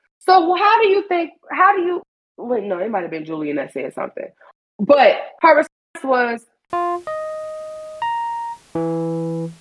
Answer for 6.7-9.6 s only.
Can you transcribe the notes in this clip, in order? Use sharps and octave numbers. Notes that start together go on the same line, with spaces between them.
F4
D#5
A#5
E3